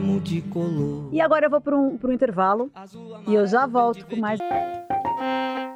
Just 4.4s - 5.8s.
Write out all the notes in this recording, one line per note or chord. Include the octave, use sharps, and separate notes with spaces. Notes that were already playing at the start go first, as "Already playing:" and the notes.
Already playing: F4
G5
F5
G5
A#5
C4